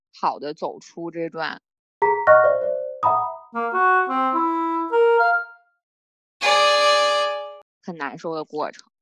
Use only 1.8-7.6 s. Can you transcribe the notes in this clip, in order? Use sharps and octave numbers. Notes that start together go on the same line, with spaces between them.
G#4 A#5 B6
D#5 F#5 C#6 F6 F#6 A#6
C5 D5 E5
C5 D5
E5 F#5 A#5 B5 D#6
A#3
F#4
C4
E4
A#4
F5
G#4 D5